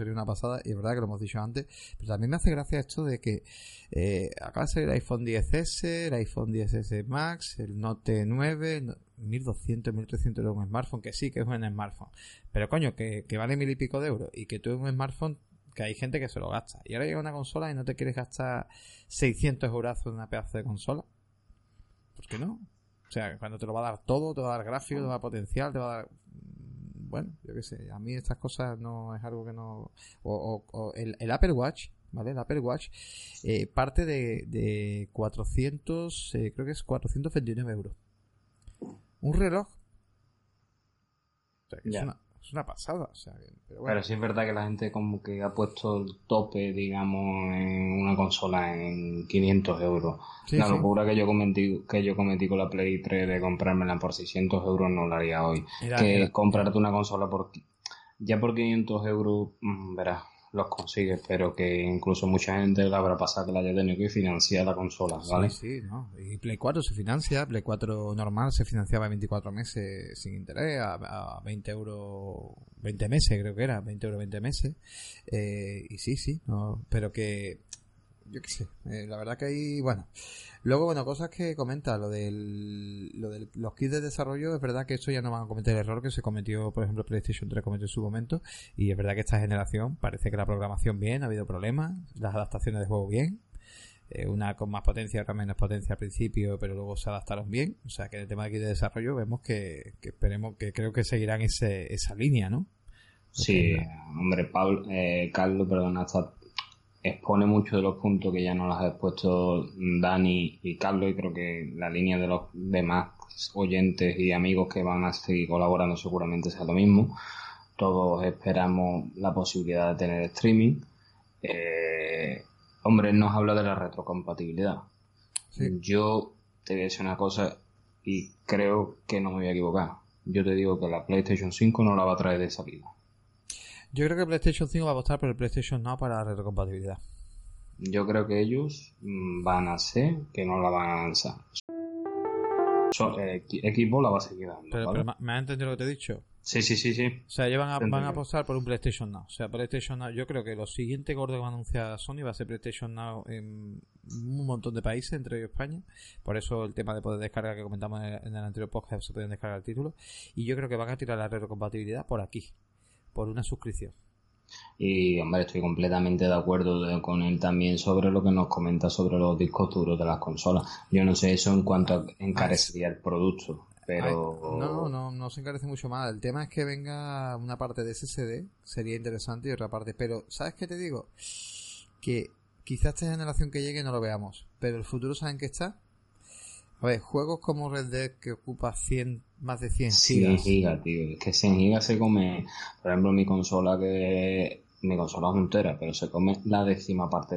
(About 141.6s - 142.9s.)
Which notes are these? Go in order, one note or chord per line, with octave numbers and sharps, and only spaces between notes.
E4
G4
A4
A4
G4
F4
G4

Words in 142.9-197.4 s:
Eh, Xbox la va a seguir dando. Pero, ¿me has entendido lo que te he dicho? Sí, sí, sí, sí. O sea, ellos van a, van a apostar por un PlayStation Now. O sea, PlayStation Now, yo creo que lo siguiente gordo que va a anunciar Sony va a ser PlayStation Now en un montón de países, entre ellos España. Por eso el tema de poder descargar que comentamos en el anterior podcast se pueden descargar el título. Y yo creo que van a tirar la retrocompatibilidad por aquí, por una suscripción. Y, hombre, estoy completamente de acuerdo con él también sobre lo que nos comenta sobre los discos duros de las consolas. Yo no sé eso en cuanto encarecería el producto, pero... no, no, no se encarece mucho más. El tema es que venga una parte de SSD, sería interesante, y otra parte. Pero, ¿sabes qué te digo? Que quizás esta generación que llegue no lo veamos, pero el futuro, ¿saben qué está? A ver, juegos como Red Dead que ocupa 100, más de 100 gigas. 100 gigas, tío. Es que 100 gigas se come, por ejemplo, mi consola que mi consola es entera, pero se come la décima parte